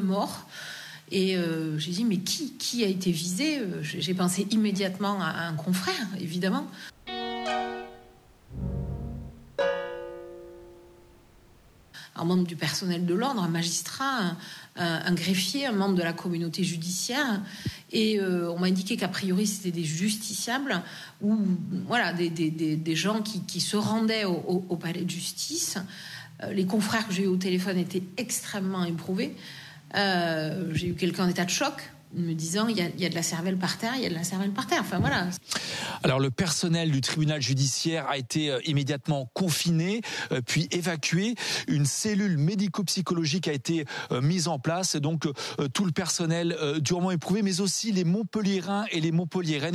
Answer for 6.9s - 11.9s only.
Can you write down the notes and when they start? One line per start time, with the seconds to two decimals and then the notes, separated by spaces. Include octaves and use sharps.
7.09 A#3 F#4
7.46 D#5 F#5 G5
8.51 F#1 C2 G2 C#3 F#3 A#3
9.59 F3 B4 C#5